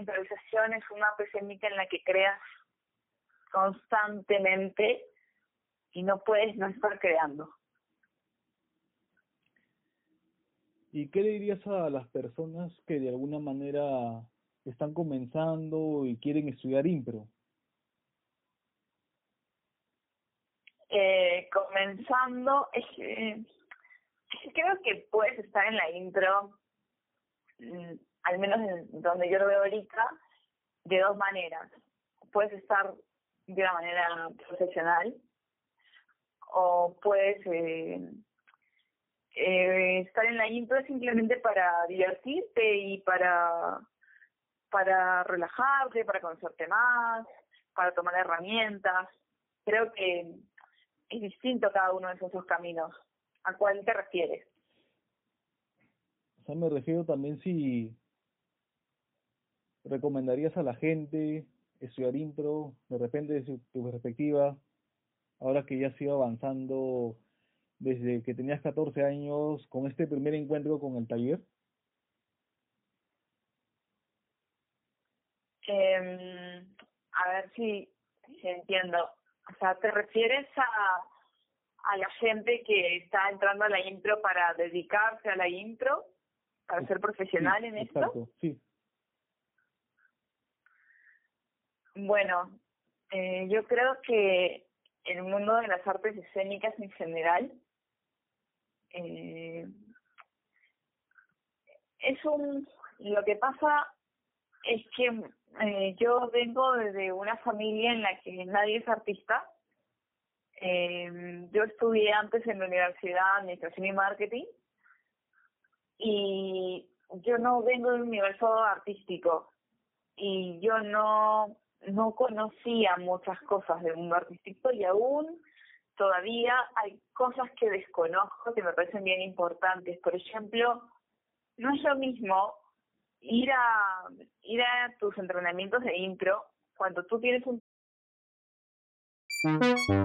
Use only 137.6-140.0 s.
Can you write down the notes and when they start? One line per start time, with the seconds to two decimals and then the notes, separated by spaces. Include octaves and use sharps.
139.30 D7
139.44 D#3
139.61 B3
139.76 C#6
139.88 G2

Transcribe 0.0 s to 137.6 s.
improvisación es una técnica en la que creas constantemente y no puedes no estar creando. ¿Y qué le dirías a las personas que de alguna manera están comenzando y quieren estudiar impro? Comenzando, creo que puedes estar en la intro mm, al menos en donde yo lo veo ahorita, de dos maneras. Puedes estar de una manera profesional o puedes eh, eh, estar en la intro simplemente para divertirte y para, para relajarte, para conocerte más, para tomar herramientas. Creo que es distinto cada uno de esos caminos. ¿A cuál te refieres? O sea, me refiero también si recomendarías a la gente estudiar impro, de repente desde tu perspectiva, ahora que ya has ido avanzando desde que tenías 14 años con este primer encuentro con el taller? Em, a ver si, si entiendo. O sea, ¿te refieres a, a la gente que está entrando a la impro para dedicarse a la impro? ¿Para ser profesional en esto? Sí, Bueno, eh, yo creo que el mundo de las artes escénicas en general. Eh, es un, lo que pasa es que eh, yo vengo de una familia en la que nadie es artista. Eh, yo estudié antes en la Universidad Administración y Marketing y yo no vengo de un universo artístico y yo no no conocía muchas cosas del mundo artístico y aún todavía hay cosas que desconozco que me parecen bien importantes. Por ejemplo, no es lo mismo ir a tus entrenamientos de intro cuando tú tienes un